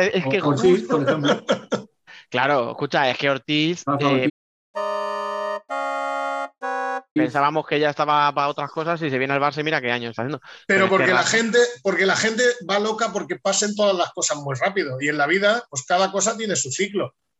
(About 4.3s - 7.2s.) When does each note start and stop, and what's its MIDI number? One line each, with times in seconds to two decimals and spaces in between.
4.76 5.56 56
4.76 5.56 74
4.76 5.56 75
4.76 5.56 82
5.70 6.45 61
5.70 6.45 75
5.70 6.45 77
6.62 6.97 60
6.62 6.97 71
6.62 6.97 73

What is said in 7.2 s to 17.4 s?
pensábamos que ya estaba para otras cosas y se viene al Barça y mira qué año está haciendo. Pero Pero es porque que la gente, porque la gente va loca porque pasen todas las cosas muy rápido. Y en la vida, pues cada cosa tiene su ciclo.